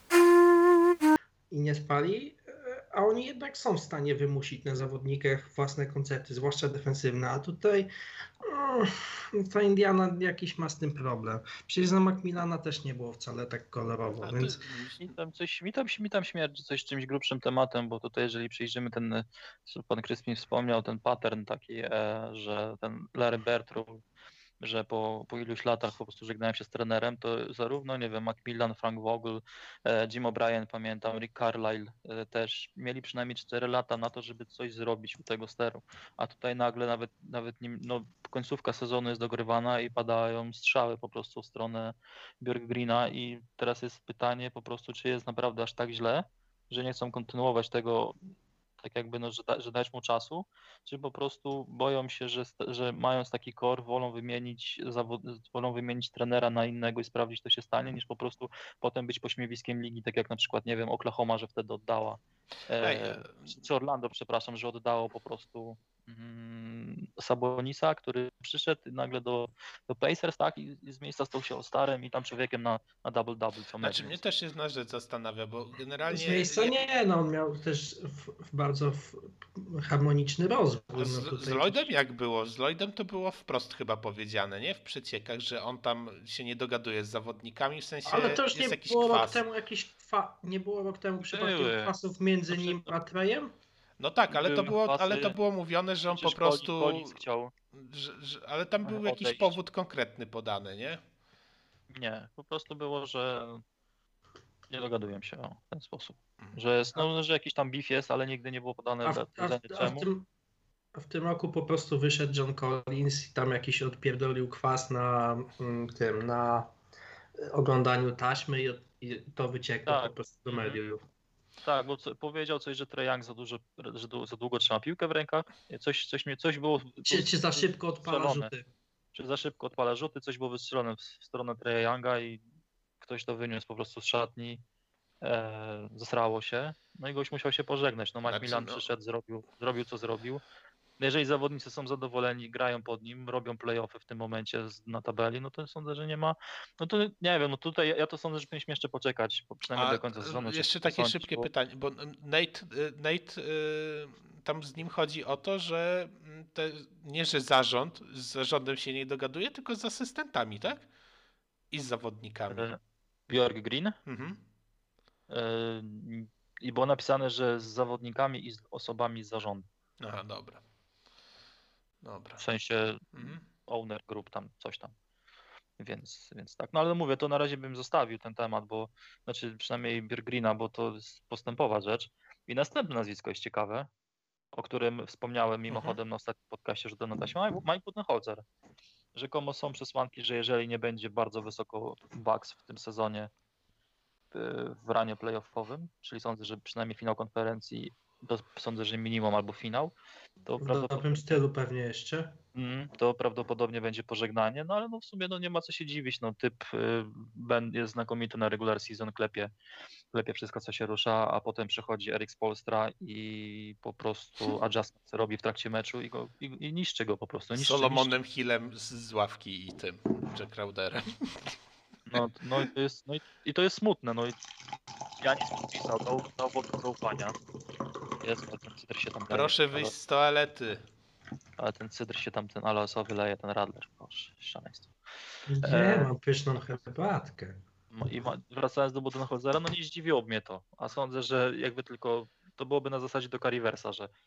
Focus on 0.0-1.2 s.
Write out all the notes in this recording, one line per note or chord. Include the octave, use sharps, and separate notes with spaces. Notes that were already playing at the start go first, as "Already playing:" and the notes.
F4
D#4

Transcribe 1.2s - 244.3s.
i nie spali, a oni jednak są w stanie wymusić na zawodnikach własne koncepty, zwłaszcza defensywne, a tutaj mm, ta Indiana jakiś ma z tym problem. Przecież za Macmillana też nie było wcale tak kolorowo, A więc Mi tam, coś, mi, tam, mi tam śmierdzi coś czymś grubszym tematem, bo tutaj jeżeli przyjrzymy ten, co pan Kryspin wspomniał, ten pattern taki, e, że ten Larry Bertrand, że po, po iluś latach po prostu żegnałem się z trenerem, to zarówno, nie wiem, Macmillan, Frank Vogel, e, Jim O'Brien, pamiętam, Rick Carlisle e, też mieli przynajmniej 4 lata na to, żeby coś zrobić u tego steru, a tutaj nagle nawet, nawet nie, no, końcówka sezonu jest dogrywana i padają strzały po prostu w stronę Björk Greena i teraz jest pytanie po prostu, czy jest naprawdę aż tak źle, że nie chcą kontynuować tego tak jakby, no, że, da, że dać mu czasu, czy po prostu boją się, że, że mając taki core, wolą wymienić, zawod, wolą wymienić trenera na innego i sprawdzić, co się stanie, niż po prostu potem być pośmiewiskiem ligi, tak jak na przykład, nie wiem, Oklahoma, że wtedy oddała. E, e, czy Orlando, przepraszam, że oddało po prostu Sabonisa, który przyszedł nagle do, do Pacers, tak, i, z miejsca stał się All-Starem i tam człowiekiem na, na double-double co. Znaczy mnie też jedna rzecz zastanawia, bo generalnie... z miejsca nie, no on miał też w, w bardzo w, harmoniczny rozwój. No Z, tutaj z Lloydem jak było? Z Lloydem to było wprost chyba powiedziane, nie? W przeciekach, że on tam się nie dogaduje z zawodnikami, w sensie Ale to już jest nie jakiś było rok kwas. temu jakiś kwa, nie było rok temu przypadkiem Były. kwasów między nim to- a Trejem? No tak, ale to, było, ale to było mówione, że on po prostu... Chciał, Że, że, ale tam był jakiś powód konkretny podany, nie? nie, po prostu było, że nie dogaduję się o ten sposób. Mhm. Że, jest, no, że jakiś tam beef jest, ale nigdy nie było podane A w, a, w, a, w tym, A w tym roku po prostu wyszedł John Collins i tam jakiś odpierdolił kwas na mm, tym, na oglądaniu taśmy i, i to wyciekło Tak. po prostu do Mhm. mediów. Tak, bo co, powiedział coś, że Trae za dużo, że du- za długo trzyma piłkę w rękach. Coś, coś, mnie, coś było. Czy, czy za szybko odpala strzelone. rzuty? Czy za szybko odpala rzuty, coś było wystrzelone w, w stronę Trae i ktoś to wyniósł po prostu z szatni. E, zesrało się. No i goś musiał się pożegnać. No Znaczy, Macmillan no- przyszedł, zrobił, zrobił co zrobił. Jeżeli zawodnicy są zadowoleni, grają pod nim, robią playoffy w tym momencie na tabeli, no to sądzę, że nie ma. No to nie wiem, no tutaj ja to sądzę, że powinniśmy jeszcze poczekać, bo przynajmniej A do końca sezonu. się jeszcze takie szybkie bo- pytanie, bo Nate, y, Nate y, tam z nim chodzi o to, że mm, te, nie, że zarząd, z zarządem się nie dogaduje, tylko z asystentami, tak? I z zawodnikami. E, Bjork Green. Mhm. e, I było napisane, że z zawodnikami i z osobami z zarządu. Aha, dobra. Dobra. W sensie Mhm. owner group tam, coś tam. Więc, więc tak. No ale mówię, to na razie bym zostawił ten temat, bo znaczy przynajmniej Birgrina, bo to jest postępowa rzecz. I następne nazwisko jest ciekawe, o którym wspomniałem mimochodem na ostatnim podcaście, że to na taśmie. Mike- Mike Budenholzer. Rzekomo są przesłanki, że jeżeli nie będzie bardzo wysoko Bucks w tym sezonie y, w ranie playoffowym, czyli sądzę, że przynajmniej finał konferencji, to sądzę, że minimum albo finał, to W prawdopodobnie dobrym stylu pewnie jeszcze. Mm, to prawdopodobnie będzie pożegnanie, no ale no w sumie no nie ma co się dziwić, no typ y, jest znakomity na regular season, klepie, klepie wszystko co się rusza, a potem przychodzi Erik Spolstra i po prostu adjustment robi w trakcie meczu i, go, i, i niszczy go po prostu. Niszczy, Solomonem Hillem z, z ławki i tym, Jack Crowderem. No, no, i to jest, no i, i to jest smutne, no i ja nic podpisał, dał, dał wokół zaufania. Jest, ale ten cydr się tam leje, Proszę wyjść z toalety. Ale ten cydr się tam, ten aloesowy leje, ten radler, proszę, szaleństwo. Gdzie E. mam pyszną herbatkę? No I ma, wracając do Budenholzera, no nie zdziwiło mnie to. A sądzę, że jakby tylko to byłoby na zasadzie do Cariversa, że